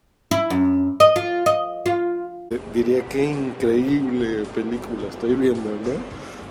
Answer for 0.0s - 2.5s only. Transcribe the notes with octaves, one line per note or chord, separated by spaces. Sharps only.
E4
F#2
D#5
F4
D#5
F4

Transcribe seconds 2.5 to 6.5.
diría qué increíble película estoy viendo, ¿no?